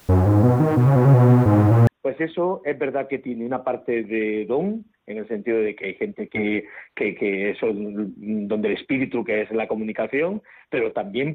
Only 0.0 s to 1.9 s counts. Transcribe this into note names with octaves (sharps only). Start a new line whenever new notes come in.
F#2
G#2
B2
D#3
B2
C#3
B2
C#3
B2
G#2
A#2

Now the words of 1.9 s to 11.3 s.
pues eso es verdad que tiene una parte de don, en el sentido de que hay gente que, que, que eso, donde el espíritu que es la comunicación, pero también,